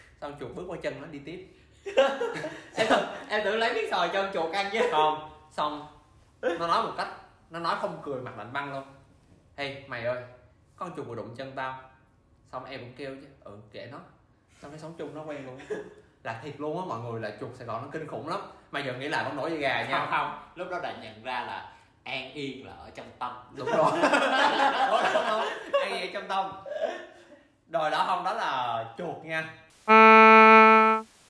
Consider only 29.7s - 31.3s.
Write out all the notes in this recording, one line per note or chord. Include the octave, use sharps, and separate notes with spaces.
A3